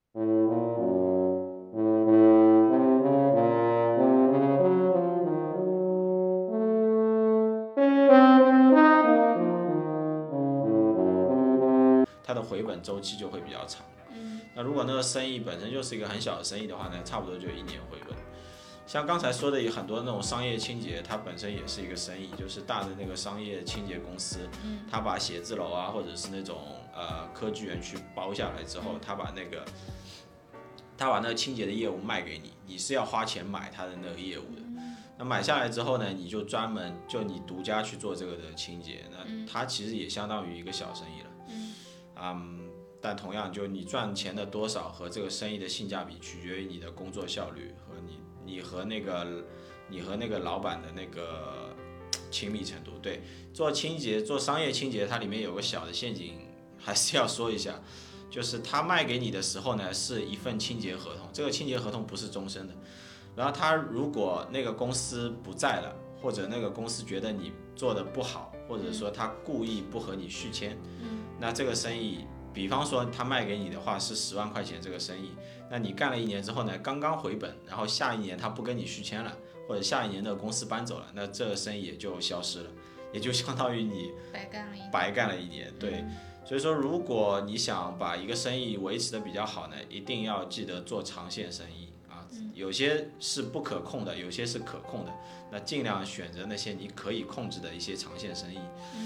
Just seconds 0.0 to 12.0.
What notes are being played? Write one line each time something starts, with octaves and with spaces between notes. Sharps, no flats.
A2
A#2
F#2
A2
A2
C3
C#3
A#2
C3
C#3
F#3
F3
D#3
F#3
A3
C#4
C4
C4
D#4
A#3
F3
D#3
C#3
A2
F#2
C3
C3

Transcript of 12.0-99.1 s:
它的回本周期就会比较长。那如果那个生意本身就是一个很小的生意的话呢，差不多就一年回本。像刚才说的有很多那种商业清洁，它本身也是一个生意，就是大的那个商业清洁公司，他把写字楼啊，或者是那种呃科技园区包下来之后，他把那个他把那个清洁的业务卖给你，你是要花钱买他的那个业务的。那买下来之后呢，你就专门就你独家去做这个的清洁，那它其实也相当于一个小生意了。嗯，但同样就你赚钱的多少和这个生意的性价比取决于你的工作效率和你你和那个你和那个老板的那个亲密程度。对，做清洁做商业清洁，它里面有个小的陷阱，还是要说一下，就是他卖给你的时候呢，是一份清洁合同，这个清洁合同不是终身的。然后他如果那个公司不在了，或者那个公司觉得你做的不好，或者说他故意不和你续签，那这个生意，比方说他卖给你的话是十万块钱这个生意，那你干了一年之后呢，刚刚回本，然后下一年他不跟你续签了，或者下一年的公司搬走了，那这个生意也就消失了，也就相当于你白干了一年。白干了一年，对。所以说，如果你想把一个生意维持的比较好呢，一定要记得做长线生意啊。有些是不可控的，有些是可控的，那尽量选择那些你可以控制的一些长线生意。